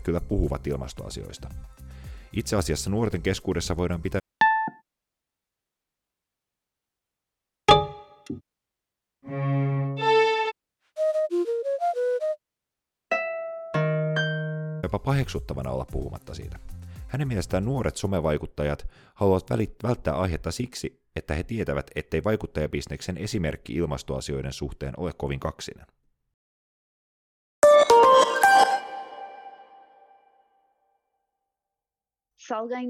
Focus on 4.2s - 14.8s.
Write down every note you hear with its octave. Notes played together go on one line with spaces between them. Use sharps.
A5
G#4 D5
C#3
A4
D#5
D#5
F4
A#4
C#5
F5
B4
D#5
E5
D#3
G6